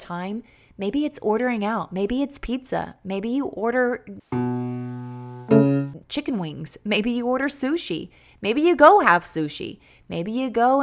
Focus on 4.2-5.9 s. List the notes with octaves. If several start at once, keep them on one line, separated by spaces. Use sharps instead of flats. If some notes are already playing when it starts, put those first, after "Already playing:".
B2
C#3 A3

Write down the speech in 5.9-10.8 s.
chicken wings. Maybe you order sushi. Maybe you go have sushi. Maybe you go